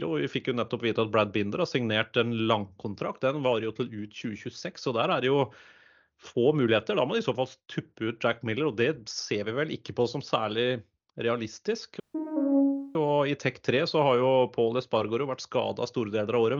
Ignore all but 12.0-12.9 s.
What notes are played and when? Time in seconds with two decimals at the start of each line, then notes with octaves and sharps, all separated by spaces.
12.14 D#4
12.26 D#4
12.36 C#4
12.47 C#4